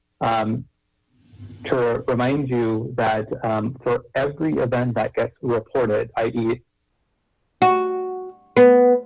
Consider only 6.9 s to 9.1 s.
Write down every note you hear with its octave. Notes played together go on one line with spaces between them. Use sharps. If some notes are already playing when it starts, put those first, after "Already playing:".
F#4
B3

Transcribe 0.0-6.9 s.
um, to remind you that um, for every event that gets reported, i.e.,